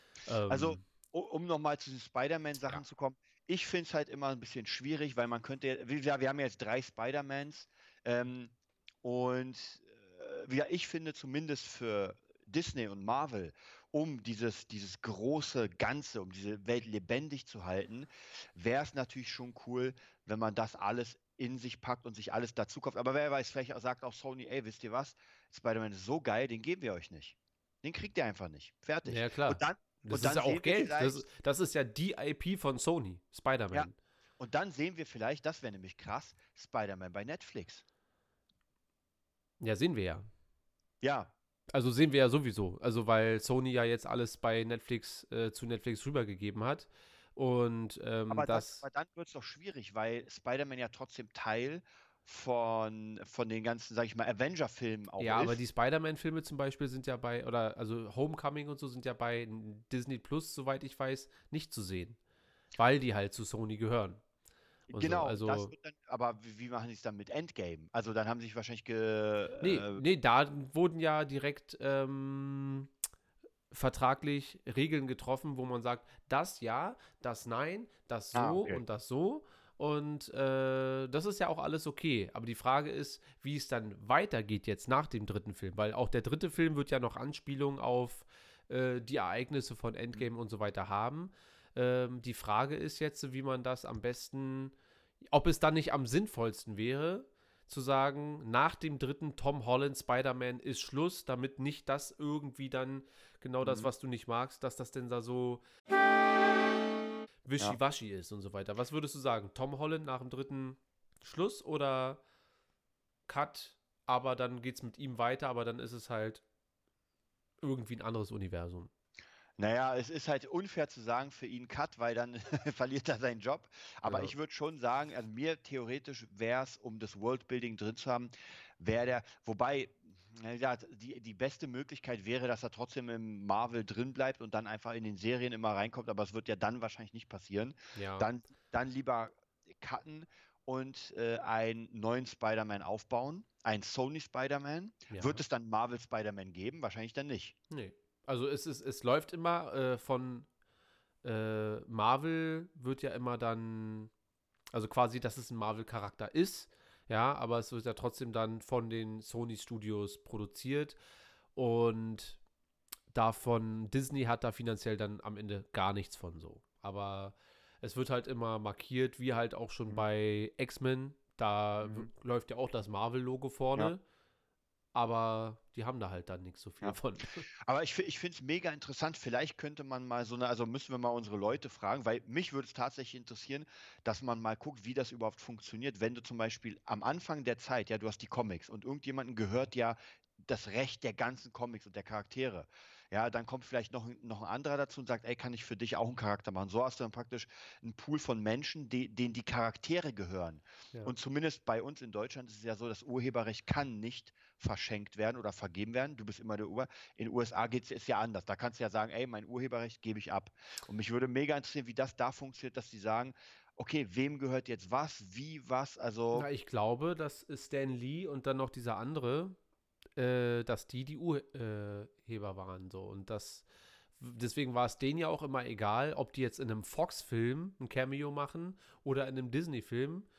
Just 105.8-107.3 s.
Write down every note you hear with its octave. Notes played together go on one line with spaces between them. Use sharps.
A3 C#4 D#4 G4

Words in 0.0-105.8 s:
Ähm, Also, um nochmal zu den Spider-Man-Sachen Ja. zu kommen, ich finde es halt immer ein bisschen schwierig, weil man könnte, wie gesagt, wir haben jetzt drei Spider-Mans ähm, und äh, ich finde zumindest für Disney und Marvel, um dieses, dieses große Ganze, um diese Welt lebendig zu halten, wäre es natürlich schon cool, wenn man das alles in sich packt und sich alles dazu kauft. Aber wer weiß, vielleicht sagt auch Sony, ey, wisst ihr was? Spider-Man ist so geil, den geben wir euch nicht. Den kriegt ihr einfach nicht. Fertig. Ja, klar. Und dann, Das und dann ist ja auch Geld. Das, das ist ja die IP von Sony, Spider-Man. Ja. Und dann sehen wir vielleicht, das wäre nämlich krass, Spider-Man bei Netflix. ja, sehen wir ja. Ja, Also sehen wir ja sowieso. Also weil Sony ja jetzt alles bei Netflix äh, zu Netflix rübergegeben hat. Und ähm, aber, das. das, aber dann wird es doch schwierig, weil Spider-Man ja trotzdem Teil von, von den ganzen, sag ich mal, Avenger-Filmen auch ja, ist. aber die Spider-Man-Filme zum Beispiel sind ja bei, oder also Homecoming und so sind ja bei Disney Plus, soweit ich weiß, nicht zu sehen. Weil die halt zu Sony gehören. und so, genau, also- das wird dann, aber wie, wie machen die es dann mit Endgame? Also dann haben sie sich wahrscheinlich ge, Nee, äh, nee, da wurden ja direkt ähm, vertraglich Regeln getroffen, wo man sagt, das ja, das nein, das so Ah, okay. und das so. Und äh, das ist ja auch alles okay. Aber die Frage ist, wie es dann weitergeht jetzt nach dem dritten Film. Weil auch der dritte Film wird ja noch Anspielungen auf äh, die Ereignisse von Endgame und so weiter haben. Ähm, die Frage ist jetzt, wie man das am besten, ob es dann nicht am sinnvollsten wäre, zu sagen, nach dem dritten Tom Holland Spider-Man ist Schluss, damit nicht das irgendwie dann genau das, Mhm. was du nicht magst, dass das denn da so